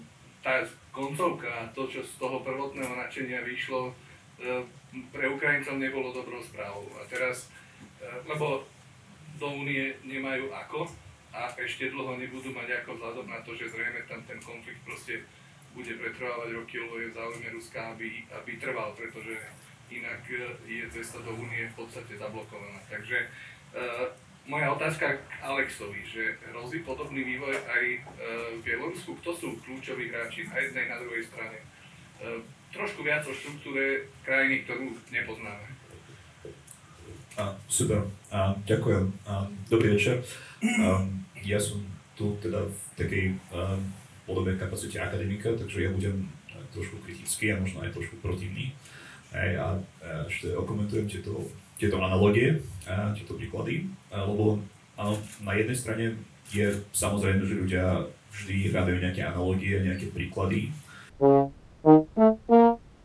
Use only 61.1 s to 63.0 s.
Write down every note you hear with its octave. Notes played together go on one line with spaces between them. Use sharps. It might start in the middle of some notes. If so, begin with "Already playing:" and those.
C#3
D#3
A3
A#3